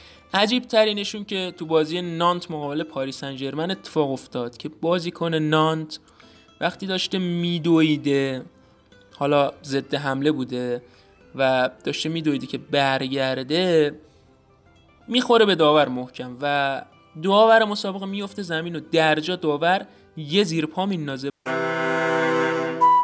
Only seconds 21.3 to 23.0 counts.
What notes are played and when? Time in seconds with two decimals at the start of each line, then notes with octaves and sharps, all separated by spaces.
21.47 C3 E3
22.81 B5